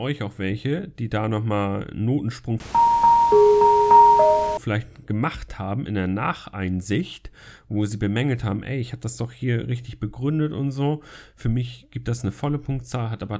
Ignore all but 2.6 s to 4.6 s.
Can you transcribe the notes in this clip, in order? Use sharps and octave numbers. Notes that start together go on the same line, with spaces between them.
A#5
A#5
G#4
A#5
A#5
D#5